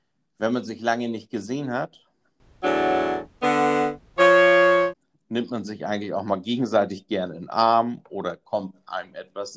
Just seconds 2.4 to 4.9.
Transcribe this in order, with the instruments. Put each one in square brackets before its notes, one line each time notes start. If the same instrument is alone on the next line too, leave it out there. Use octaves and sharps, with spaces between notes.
[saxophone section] E2 A2 F#3 D4 A4
D3 B3
F3 C#5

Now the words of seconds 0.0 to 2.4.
wenn man sich lange nicht gesehen hat,